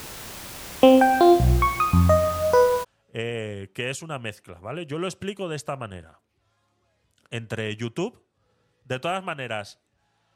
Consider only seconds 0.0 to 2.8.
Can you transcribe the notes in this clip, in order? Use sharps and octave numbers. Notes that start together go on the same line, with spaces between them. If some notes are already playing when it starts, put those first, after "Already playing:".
C4
G5
F4
B1
C#6
D#6
F2
D#5
B4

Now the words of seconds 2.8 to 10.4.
eh, que es una mezcla, ¿vale? Yo lo explico de esta manera. Entre YouTube, de todas maneras,